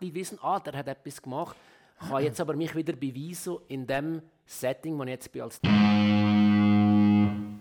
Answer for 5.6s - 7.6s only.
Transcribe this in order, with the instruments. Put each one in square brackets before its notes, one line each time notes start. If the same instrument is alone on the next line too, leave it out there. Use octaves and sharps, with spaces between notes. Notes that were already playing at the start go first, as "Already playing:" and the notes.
[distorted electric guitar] F2 G#2